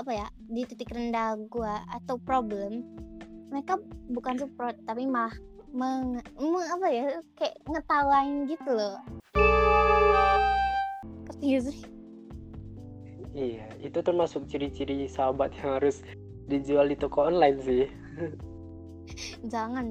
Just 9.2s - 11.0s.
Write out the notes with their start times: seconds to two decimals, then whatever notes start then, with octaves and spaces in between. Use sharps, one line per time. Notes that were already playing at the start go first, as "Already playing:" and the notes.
9.35 B1 G#4 A4 D5 E7
10.12 G5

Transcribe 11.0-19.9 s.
ngerti sih Iya, itu termasuk ciri-ciri sahabat yang harus dijual di toko online sih. jangan